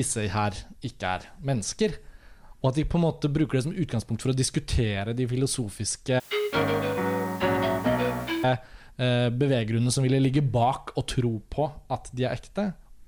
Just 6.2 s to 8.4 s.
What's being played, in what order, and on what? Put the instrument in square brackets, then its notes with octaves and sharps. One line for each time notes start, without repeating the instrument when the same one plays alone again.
[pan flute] G#4
[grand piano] G#1 G#2 D#3 A#3 C#4 [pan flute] A#4
[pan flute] A#4
B4
[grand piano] G#2 F#3 C#4
[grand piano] A#1 G#2 F#3 C#4 F#4 [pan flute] C#5
[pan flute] E5
[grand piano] B1 B2 A#3 [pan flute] D#5
[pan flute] B4
E4